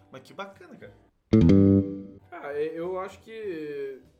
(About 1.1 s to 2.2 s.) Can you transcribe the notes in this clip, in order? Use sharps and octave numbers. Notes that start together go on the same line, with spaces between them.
A2
E2
G2